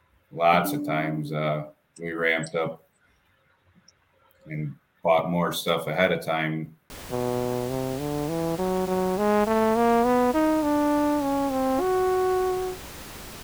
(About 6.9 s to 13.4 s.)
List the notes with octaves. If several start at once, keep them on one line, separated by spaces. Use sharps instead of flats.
B2
C3
D3
E3
F#3
F#3
G#3
A3
A#3
B3
D#4
D4
C#4
C4
F#4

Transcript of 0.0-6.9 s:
lots of times. Uh, we ramped up and bought more stuff ahead of time